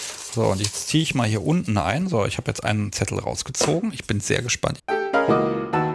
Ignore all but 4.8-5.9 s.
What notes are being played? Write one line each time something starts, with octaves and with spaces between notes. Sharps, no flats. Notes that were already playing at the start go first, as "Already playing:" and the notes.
G4 A4 G5
C#4 G#4 A#4 D#5 F5 B5
C#2 E3 A#3 F#4 D#5 D6
D#2 F#4 B4 A5 E6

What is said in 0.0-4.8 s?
So, und jetzt ziehe ich mal hier unten ein. So, ich habe jetzt einen Zettel rausgezogen. Ich bin sehr gespannt.